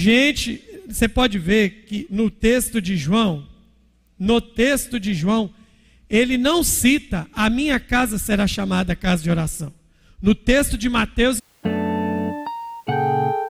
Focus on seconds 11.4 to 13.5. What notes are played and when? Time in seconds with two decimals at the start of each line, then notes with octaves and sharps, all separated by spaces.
11.65 F#2 A3 B3 D4 A5
12.46 A#5
12.88 A#2 C#3 G#4 A4 F#5 G5